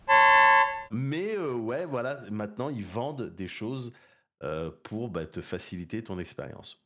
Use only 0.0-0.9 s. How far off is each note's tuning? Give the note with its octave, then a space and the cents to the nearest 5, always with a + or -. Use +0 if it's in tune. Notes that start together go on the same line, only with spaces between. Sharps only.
C#5 -15 A5 +15 C6 -40